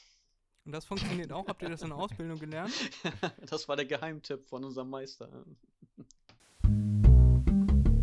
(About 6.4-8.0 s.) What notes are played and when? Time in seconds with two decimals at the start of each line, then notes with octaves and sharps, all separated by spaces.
6.64 G#2
7.04 B1
7.47 G3
7.68 C#2
7.85 D1